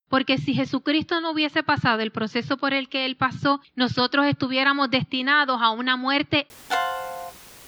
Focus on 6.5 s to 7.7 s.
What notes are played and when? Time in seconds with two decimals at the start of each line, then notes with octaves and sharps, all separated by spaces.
6.70 C5 F5 F#5 A5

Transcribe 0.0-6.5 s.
Porque si Jesucristo no hubiese pasado el proceso por el que Él pasó, nosotros estuviéramos destinados a una muerte